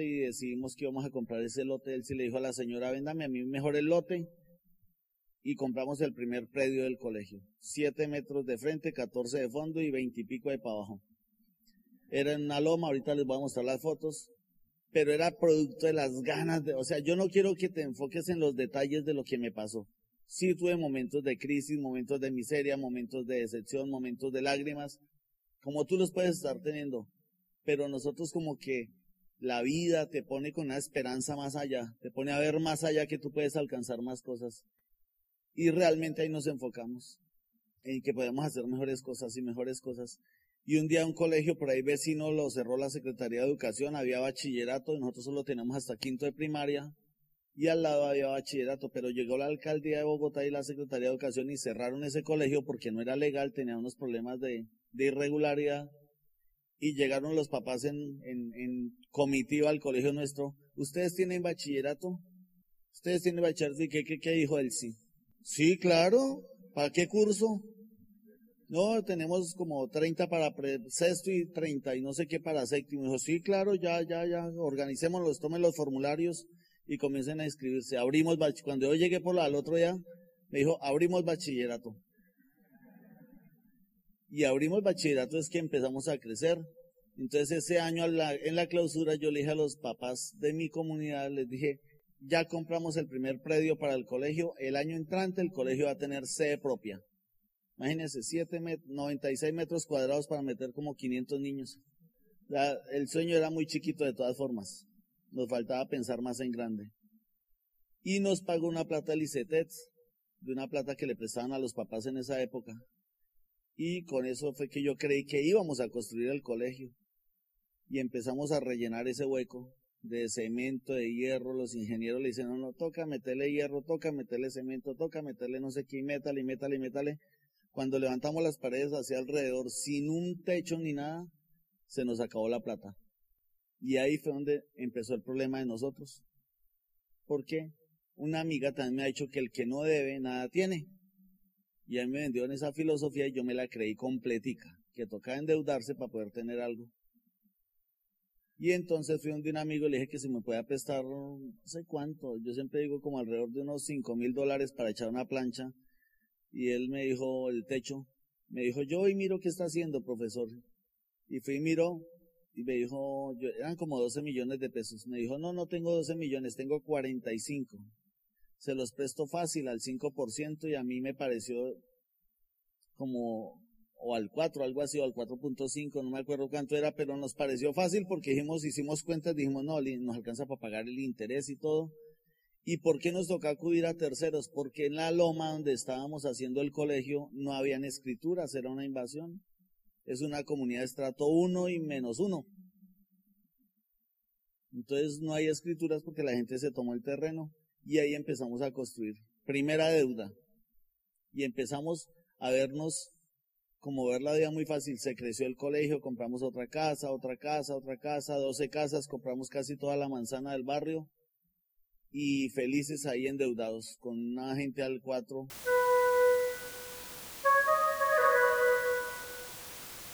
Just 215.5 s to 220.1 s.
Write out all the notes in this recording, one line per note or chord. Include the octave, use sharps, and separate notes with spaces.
B4
C#5
D#5
C#5
D#5
B4
C#5
B4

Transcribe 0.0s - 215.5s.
y decidimos que íbamos a comprar ese lote. Él sí le dijo a la señora, véndame a mí mejor el lote. Y compramos el primer predio del colegio. Siete metros de frente, catorce de fondo y veintipico de para abajo. Era en una loma, ahorita les voy a mostrar las fotos pero era producto de las ganas de, o sea, yo no quiero que te enfoques en los detalles de lo que me pasó. Sí tuve momentos de crisis, momentos de miseria, momentos de decepción, momentos de lágrimas, como tú los puedes estar teniendo, pero nosotros como que la vida te pone con una esperanza más allá, te pone a ver más allá que tú puedes alcanzar más cosas. Y realmente ahí nos enfocamos, en que podemos hacer mejores cosas y mejores cosas. Y un día un colegio por ahí vecino lo cerró la Secretaría de Educación, había bachillerato nosotros solo tenemos hasta quinto de primaria y al lado había bachillerato, pero llegó la alcaldía de Bogotá y la Secretaría de Educación y cerraron ese colegio porque no era legal, tenía unos problemas de, de irregularidad y llegaron los papás en, en, en comitiva al colegio nuestro. ¿Ustedes tienen bachillerato? ¿Ustedes tienen bachillerato? ¿Y qué, qué dijo él? Sí. Sí, claro. ¿Para qué curso? No, tenemos como 30 para sexto y 30 y no sé qué para séptimo. Dijo, sí, claro, ya, ya, ya, organicémoslos, tomen los formularios y comiencen a inscribirse. Abrimos. Cuando yo llegué por la, al otro día, me dijo, abrimos bachillerato. Y abrimos bachillerato es que empezamos a crecer. Entonces ese año en la clausura yo le dije a los papás de mi comunidad, les dije, ya compramos el primer predio para el colegio, el año entrante el colegio va a tener sede propia. Imagínense, 7 96 metros cuadrados para meter como 500 niños. el sueño era muy chiquito de todas formas. Nos faltaba pensar más en grande. Y nos pagó una plata el ICETEX, de una plata que le prestaban a los papás en esa época. Y con eso fue que yo creí que íbamos a construir el colegio. Y empezamos a rellenar ese hueco de cemento, de hierro. Los ingenieros le dicen, no, no, toca meterle hierro, toca meterle cemento, toca meterle no sé qué, métale, métale, métale. Cuando levantamos las paredes hacia alrededor, sin un techo ni nada, se nos acabó la plata. Y ahí fue donde empezó el problema de nosotros. ¿Por qué? Una amiga también me ha dicho que el que no debe, nada tiene. Y a mí me vendió en esa filosofía y yo me la creí completica, que tocaba endeudarse para poder tener algo. Y entonces fui donde un amigo y le dije que si me podía prestar, no sé cuánto, yo siempre digo como alrededor de unos cinco mil dólares para echar una plancha y él me dijo, el techo, me dijo, yo hoy miro qué está haciendo, profesor. Y fui y miró, y me dijo, yo, eran como 12 millones de pesos. Me dijo, no, no tengo 12 millones, tengo 45. Se los presto fácil al 5% y a mí me pareció como, o al 4, algo así, o al 4.5, no me acuerdo cuánto era, pero nos pareció fácil porque dijimos, hicimos cuentas, dijimos, no, nos alcanza para pagar el interés y todo. ¿Y por qué nos toca acudir a terceros? Porque en la loma donde estábamos haciendo el colegio no habían escrituras, era una invasión. Es una comunidad de estrato 1 y menos 1. Entonces no hay escrituras porque la gente se tomó el terreno y ahí empezamos a construir. Primera deuda. Y empezamos a vernos como ver la vida muy fácil. Se creció el colegio, compramos otra casa, otra casa, otra casa, 12 casas, compramos casi toda la manzana del barrio y felices ahí endeudados, con una gente al 4,